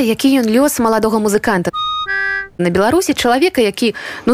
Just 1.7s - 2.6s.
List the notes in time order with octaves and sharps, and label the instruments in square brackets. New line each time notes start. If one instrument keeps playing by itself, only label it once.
[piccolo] D#6
[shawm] G4 [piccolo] G#6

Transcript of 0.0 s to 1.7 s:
які ён лёс маладога музыканта